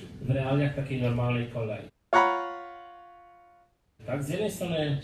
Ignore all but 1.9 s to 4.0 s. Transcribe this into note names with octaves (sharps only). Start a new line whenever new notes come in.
F4 C#5 F#5 A#5 B5